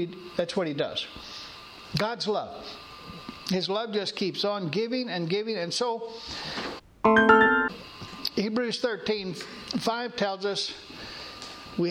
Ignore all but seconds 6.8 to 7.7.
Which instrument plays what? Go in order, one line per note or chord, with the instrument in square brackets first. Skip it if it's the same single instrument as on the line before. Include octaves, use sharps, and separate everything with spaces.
[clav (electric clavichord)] A3 [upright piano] C6
[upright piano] G6
[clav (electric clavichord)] A4 [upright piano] F6
[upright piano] A6